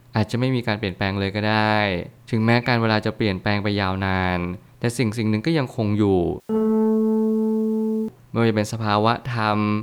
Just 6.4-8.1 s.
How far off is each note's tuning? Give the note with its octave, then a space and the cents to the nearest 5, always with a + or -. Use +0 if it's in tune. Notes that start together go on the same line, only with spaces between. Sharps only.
A3 +0 A4 -10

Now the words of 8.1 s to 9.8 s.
ไม่ว่าจะเป็นสภาวะธรรม